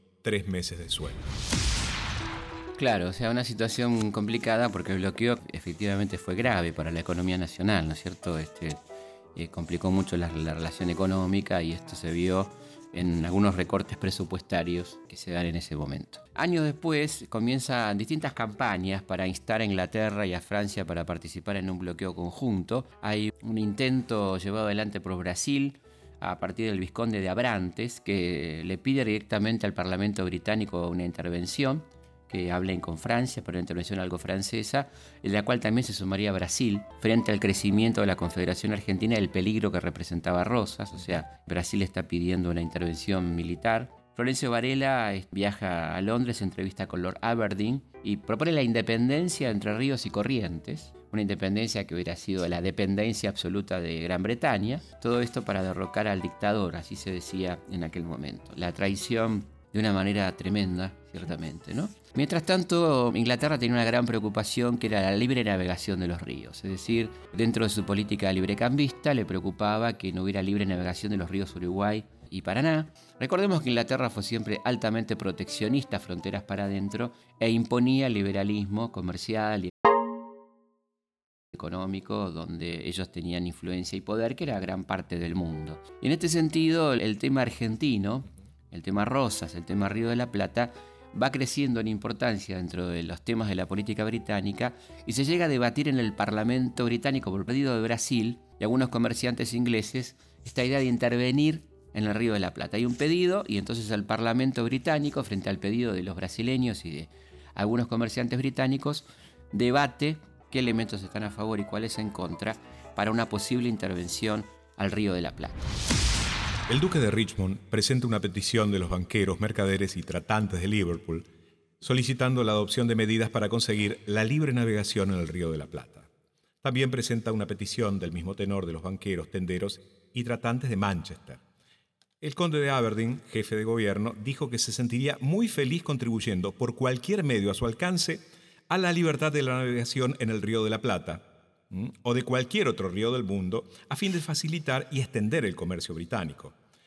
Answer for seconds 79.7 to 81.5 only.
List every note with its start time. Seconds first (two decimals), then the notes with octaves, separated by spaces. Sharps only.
79.85 A#3 G#4 C#5 A#5 C6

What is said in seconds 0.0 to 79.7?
tres meses de sueldo. Claro, o sea, una situación complicada porque el bloqueo efectivamente fue grave para la economía nacional, ¿no es cierto? Este, eh, complicó mucho la, la relación económica y esto se vio en algunos recortes presupuestarios que se dan en ese momento. Años después comienzan distintas campañas para instar a Inglaterra y a Francia para participar en un bloqueo conjunto. Hay un intento llevado adelante por Brasil a partir del Visconde de Abrantes, que le pide directamente al Parlamento británico una intervención que hablen con Francia para una intervención algo francesa, en la cual también se sumaría Brasil frente al crecimiento de la Confederación Argentina y el peligro que representaba Rosas, o sea, Brasil está pidiendo una intervención militar. Florencio Varela viaja a Londres, entrevista con Lord Aberdeen y propone la independencia entre ríos y corrientes, una independencia que hubiera sido la dependencia absoluta de Gran Bretaña, todo esto para derrocar al dictador, así se decía en aquel momento. La traición de una manera tremenda, ciertamente. Mientras tanto, Inglaterra tenía una gran preocupación que era la libre navegación de los ríos, es decir, dentro de su política librecambista le preocupaba que no hubiera libre navegación de los ríos Uruguay y Paraná. Recordemos que Inglaterra fue siempre altamente proteccionista, fronteras para adentro, e imponía liberalismo comercial y